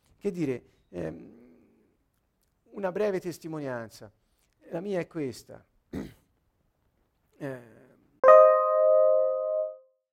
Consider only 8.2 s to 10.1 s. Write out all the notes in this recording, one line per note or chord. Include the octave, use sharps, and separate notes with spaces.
C5 D#5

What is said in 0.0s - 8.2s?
che dire, um, una breve testimonianza. La mia è questa. eh,